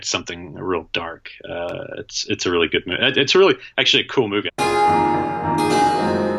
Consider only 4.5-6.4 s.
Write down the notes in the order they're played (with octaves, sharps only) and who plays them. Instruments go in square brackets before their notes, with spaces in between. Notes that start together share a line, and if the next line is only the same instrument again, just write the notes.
[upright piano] F#1 [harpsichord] F4 G#4
[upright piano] F2 D#3 A#3
F#1
F2 D#3 A#3
[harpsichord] G#4
[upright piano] F#1 [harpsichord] D#4 F#4
[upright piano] F#2 F3 G#3 C4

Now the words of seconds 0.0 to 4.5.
something real dark. Uh, it's it's a really good movie. It's a really actually a cool movie.